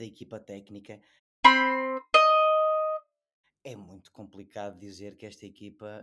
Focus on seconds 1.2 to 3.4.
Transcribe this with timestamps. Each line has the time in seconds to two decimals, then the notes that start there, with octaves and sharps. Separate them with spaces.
1.44 C4 B5 C6
2.14 D#5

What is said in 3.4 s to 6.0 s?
é muito complicado dizer que esta equipa